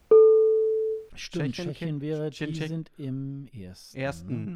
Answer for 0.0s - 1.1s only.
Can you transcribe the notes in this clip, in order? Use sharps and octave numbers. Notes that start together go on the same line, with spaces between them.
A4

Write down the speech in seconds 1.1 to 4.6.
Stimmt, Tschechien, Tschechien wäre, die Tschechien. sind im ersten. Ersten, ne?